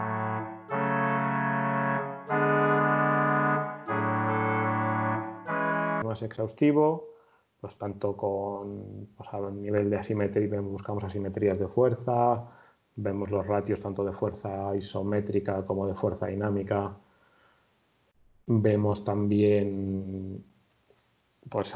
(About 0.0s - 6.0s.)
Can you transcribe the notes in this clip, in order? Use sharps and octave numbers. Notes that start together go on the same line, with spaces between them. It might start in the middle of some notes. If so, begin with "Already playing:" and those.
Already playing: A2 F#3 A3
C#3 F#3 A3 C#4 A4
D3 G#3 B3 D4 G#4
A2 F#3 A3 D4 G#4
A4
E3 G#3 C#4 B4